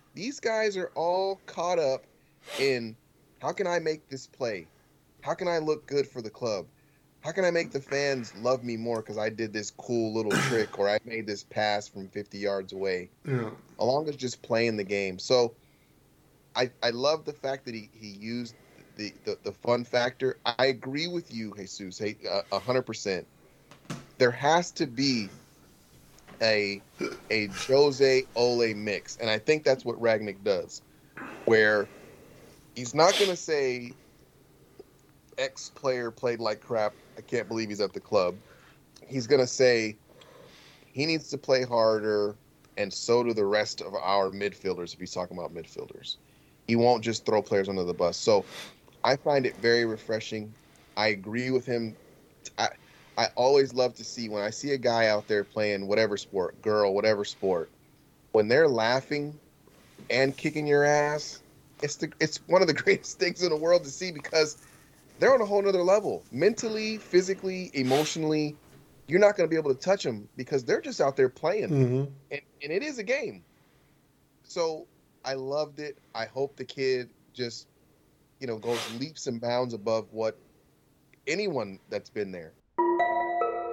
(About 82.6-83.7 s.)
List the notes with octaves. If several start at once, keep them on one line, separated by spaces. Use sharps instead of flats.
F4
F5
F5
A#4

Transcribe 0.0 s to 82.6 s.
These guys are all caught up in how can I make this play? How can I look good for the club? How can I make the fans love me more because I did this cool little trick or I made this pass from 50 yards away? Yeah. Elanga's just playing the game. So I I love the fact that he, he used the, the, the fun factor. I agree with you, Jesus, hey, uh, a hundred percent. There has to be a a Jose Ole mix, and I think that's what Rangnick does, where he's not going to say X player played like crap. I can't believe he's at the club. He's going to say he needs to play harder, and so do the rest of our midfielders. If he's talking about midfielders, he won't just throw players under the bus. So I find it very refreshing. I agree with him. I I always love to see when I see a guy out there playing whatever sport, girl, whatever sport, when they're laughing and kicking your ass, it's the it's one of the greatest things in the world to see because they're on a whole nother level, mentally, physically, emotionally. You're not going to be able to touch them because they're just out there playing, Mhm. and, and it is a game. So I loved it. I hope the kid just, you know, goes leaps and bounds above what anyone that's been there.